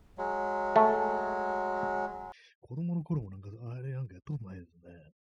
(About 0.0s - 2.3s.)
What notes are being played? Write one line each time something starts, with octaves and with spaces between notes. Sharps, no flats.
F#3 G#3
A3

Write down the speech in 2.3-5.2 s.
子供の頃もなんか、あれなんかやったことないですね。